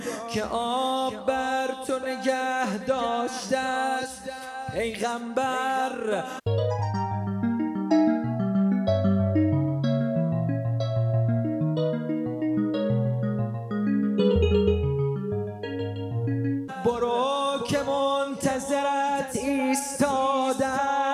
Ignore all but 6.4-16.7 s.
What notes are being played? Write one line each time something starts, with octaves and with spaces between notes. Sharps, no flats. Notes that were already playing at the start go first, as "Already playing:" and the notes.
G#2 A#4 C#5
G#2 B4 D#5
G#5 B5
G#2 G5 A#5
G3 G5 A#5
G#2
G3
A#3
D#4
G3
D#4 E5 G#5
A#3
B2
G3
G3
B3
G2 C#5 E5
G3
G2
D#4
C#3
C#3
A#3 C#5 E5
A#3
E3
A#2
C#4
A#2
A#2 C#5 E5
A#2
A#2
A#3
D#4
D#3
D#3 B4 D#5
A#3
D#4
B2
D#4
G#3
G#3 A#4 C#5
B2
B2
G#3
A#2
A#2
G#3
C#4
G#3
G3 G#4 B4
E2 A#4
G#4
G3 A#4
E2 G#4
C#3
C#3
G3
G#2
G#2
C#4 A#4
G#2 A#4
G#2 A#4
A#2
C#4
C#4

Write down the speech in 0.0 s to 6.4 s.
که آب بر تو نگه داشته است پیغمبر